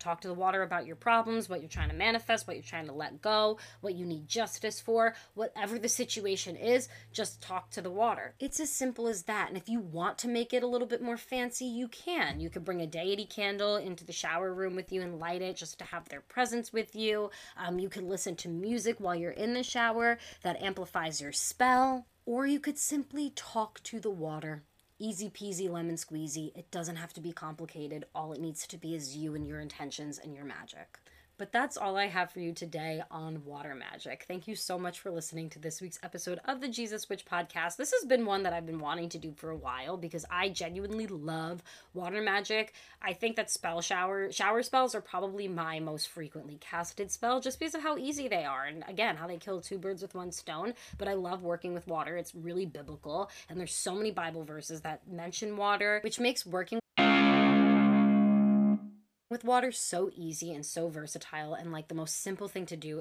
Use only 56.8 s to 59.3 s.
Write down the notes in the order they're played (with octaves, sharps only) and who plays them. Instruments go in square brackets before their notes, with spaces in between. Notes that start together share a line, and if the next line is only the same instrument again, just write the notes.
[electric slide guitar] G#3 C#4 F4 F5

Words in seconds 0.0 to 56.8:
Talk to the water about your problems, what you're trying to manifest, what you're trying to let go, what you need justice for, whatever the situation is, just talk to the water. It's as simple as that. And if you want to make it a little bit more fancy, you can. You could bring a deity candle into the shower room with you and light it just to have their presence with you. Um, you could listen to music while you're in the shower that amplifies your spell. Or you could simply talk to the water. Easy peasy lemon squeezy. It doesn't have to be complicated. All it needs to be is you and your intentions and your magic. But that's all I have for you today on water magic. Thank you so much for listening to this week's episode of the Jesus Witch podcast. This has been one that I've been wanting to do for a while because I genuinely love water magic. I think that spell shower shower spells are probably my most frequently casted spell just because of how easy they are and again, how they kill two birds with one stone, but I love working with water. It's really biblical and there's so many Bible verses that mention water, which makes working